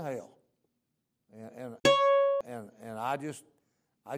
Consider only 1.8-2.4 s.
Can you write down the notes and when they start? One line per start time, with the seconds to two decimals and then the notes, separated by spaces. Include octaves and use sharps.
1.85 C#5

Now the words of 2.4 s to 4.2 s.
and, and I just I